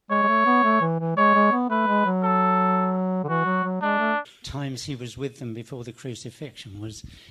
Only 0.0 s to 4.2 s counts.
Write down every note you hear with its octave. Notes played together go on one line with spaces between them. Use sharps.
G#3 C#5
G#3
A3
B3
A3
E3
E3
G#3 C#5
G#3
B3
A3 B4
G#3
F#3
A4
D3
E3 F#4
F#3
F#3
G#3 D4
A3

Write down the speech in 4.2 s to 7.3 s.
times he was with them before the crucifixion was,